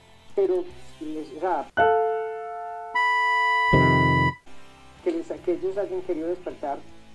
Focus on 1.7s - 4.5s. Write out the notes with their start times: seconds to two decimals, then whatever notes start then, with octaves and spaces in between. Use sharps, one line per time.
1.77 A4 F5 F#6
2.95 B5
3.73 F2 C3 D#3